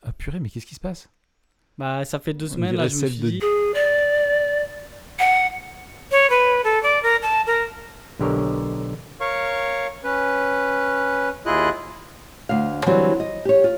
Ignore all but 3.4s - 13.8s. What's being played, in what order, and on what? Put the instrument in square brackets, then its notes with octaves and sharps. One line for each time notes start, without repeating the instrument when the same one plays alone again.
[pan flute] G#4
D5
F#5
[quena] C#5
B4
A4
D5
A#4
A5
A#4
[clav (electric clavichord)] B1 D3 G4 A#4 C#5
[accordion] A#4 C#5 F5 C#6
C#4 B4
D#2 E4 F4 G#4 D#5 F#6
[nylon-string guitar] D2 F5
D3 E3 F#3 G3 C4
D#5
G4 C#5
F4